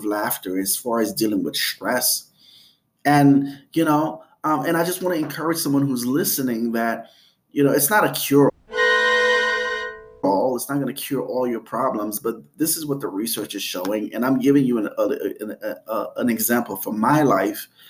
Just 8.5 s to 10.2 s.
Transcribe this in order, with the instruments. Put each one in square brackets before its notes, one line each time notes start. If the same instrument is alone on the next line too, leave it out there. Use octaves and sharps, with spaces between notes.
[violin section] A3 B4 C6 F#6 G6 A#6